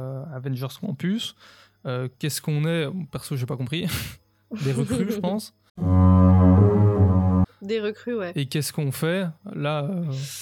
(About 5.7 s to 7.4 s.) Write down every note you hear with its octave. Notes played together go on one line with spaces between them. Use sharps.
F#2
G#2
F#2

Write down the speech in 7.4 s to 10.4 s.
Des recrues, ouais. Et qu'est-ce qu'on fait là euh